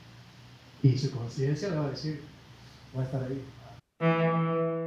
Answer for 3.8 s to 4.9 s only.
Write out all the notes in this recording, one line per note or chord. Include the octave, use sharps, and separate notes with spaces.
E3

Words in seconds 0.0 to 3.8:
Y su conciencia le va a decir, voy a estar ahí